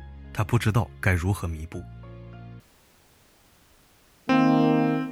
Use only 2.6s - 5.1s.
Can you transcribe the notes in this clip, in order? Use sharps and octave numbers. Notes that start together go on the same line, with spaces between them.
D#3 A#3 C4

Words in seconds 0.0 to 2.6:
他不知道该如何弥补。